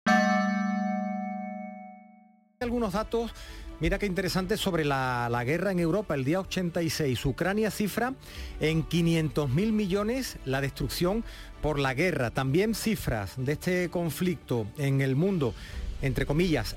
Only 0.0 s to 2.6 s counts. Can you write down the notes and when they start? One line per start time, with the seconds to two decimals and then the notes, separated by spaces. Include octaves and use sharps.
0.07 G3 A3 D#5 F#5 C#7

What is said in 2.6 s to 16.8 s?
algunos datos Mira qué interesante sobre la, guerra en Europa. El día 86, Ucrania cifra en 500.000 millones la destrucción por la guerra. También cifras de este conflicto en el mundo. Entre comillas,